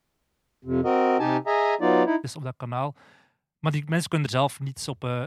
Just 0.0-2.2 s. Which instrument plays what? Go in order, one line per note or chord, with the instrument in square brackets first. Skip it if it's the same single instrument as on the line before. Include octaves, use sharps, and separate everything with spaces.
[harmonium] F2 C3
C4 F#4 A#4 D#5
C3 D#4 G4 G#5 A5
G#4 D#5 E5 G#5 A#5
F#3 B3 D#4 F4 D5
D#4 E4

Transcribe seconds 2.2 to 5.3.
is op dat kanaal. Maar die mensen kunnen er zelf niets op eh,